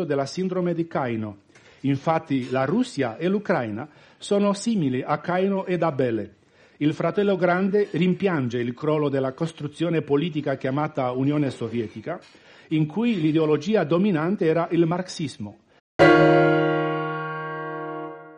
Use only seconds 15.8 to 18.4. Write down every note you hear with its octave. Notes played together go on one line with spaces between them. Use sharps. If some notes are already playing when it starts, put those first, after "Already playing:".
D#3 F4 C#5 B6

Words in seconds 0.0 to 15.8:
della sindrome di Caino. Infatti la Russia e l'Ucraina sono simili a Caino ed Abele. il fratello grande rimpiange il crollo della costruzione politica chiamata Unione Sovietica, in cui l'ideologia dominante era il marxismo.